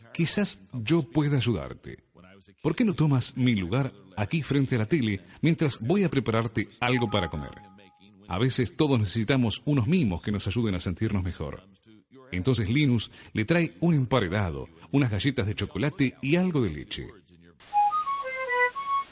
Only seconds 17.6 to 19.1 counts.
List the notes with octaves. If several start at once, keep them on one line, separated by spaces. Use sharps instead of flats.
G#5
D#6
C#6
C5
B4
C#6